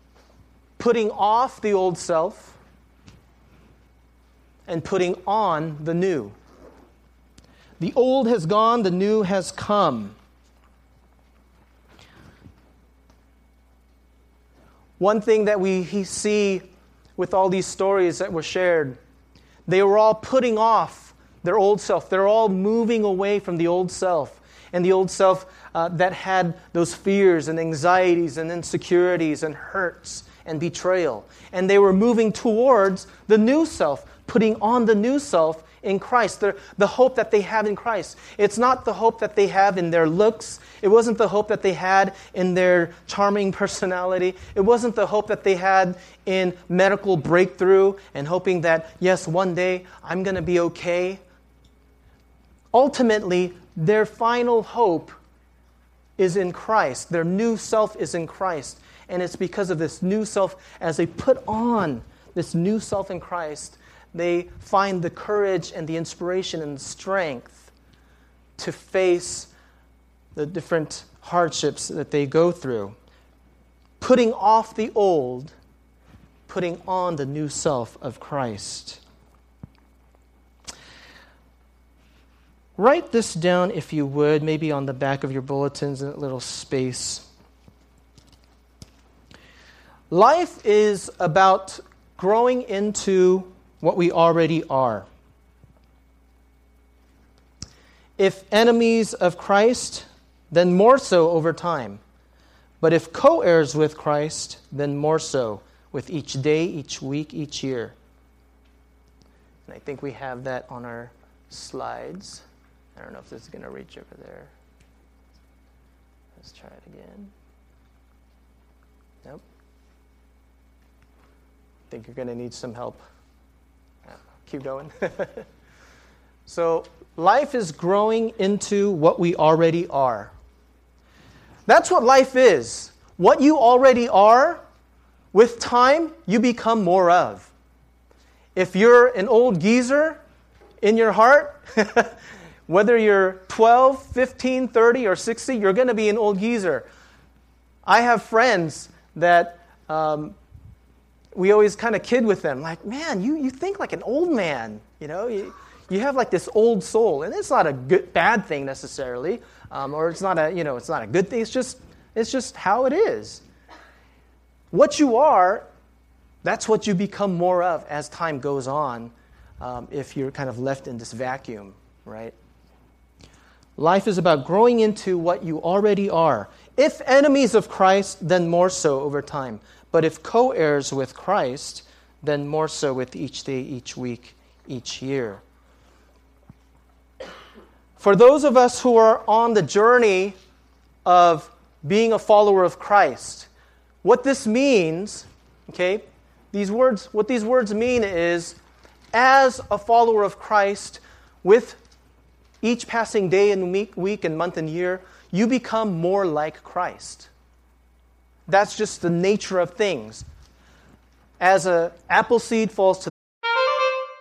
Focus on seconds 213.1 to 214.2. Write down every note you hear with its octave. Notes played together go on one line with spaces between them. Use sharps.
A#4
C5
D5
C5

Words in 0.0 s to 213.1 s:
putting off the old self and putting on the new. The old has gone, the new has come. One thing that we see with all these stories that were shared, they were all putting off their old self. They're all moving away from the old self and the old self uh, that had those fears and anxieties and insecurities and hurts and betrayal. And they were moving towards the new self, putting on the new self in Christ, the, the hope that they have in Christ. It's not the hope that they have in their looks. It wasn't the hope that they had in their charming personality. It wasn't the hope that they had in medical breakthrough and hoping that, yes, one day I'm going to be okay. Ultimately, their final hope is in Christ. Their new self is in Christ. And it's because of this new self, as they put on this new self in Christ, they find the courage and the inspiration and the strength to face the different hardships that they go through. Putting off the old, putting on the new self of Christ. Write this down if you would, maybe on the back of your bulletins in a little space. Life is about growing into what we already are. If enemies of Christ, then more so over time. But if co heirs with Christ, then more so with each day, each week, each year. And I think we have that on our slides. I don't know if this is going to reach over there. Let's try it again. Nope. I Think you're going to need some help. Keep going. so, life is growing into what we already are. That's what life is. What you already are, with time, you become more of. If you're an old geezer in your heart, Whether you're 12, 15, 30, or 60, you're going to be an old geezer. I have friends that um, we always kind of kid with them, like, man, you, you think like an old man, you know? You, you have like this old soul, and it's not a good, bad thing necessarily, um, or it's not a, you know, it's not a good thing. It's just, it's just how it is. What you are, that's what you become more of as time goes on. Um, if you're kind of left in this vacuum, right? Life is about growing into what you already are. If enemies of Christ, then more so over time. But if co heirs with Christ, then more so with each day, each week, each year. For those of us who are on the journey of being a follower of Christ, what this means, okay, these words, what these words mean is as a follower of Christ with each passing day and week, week and month and year, you become more like Christ. That's just the nature of things. As an apple seed falls to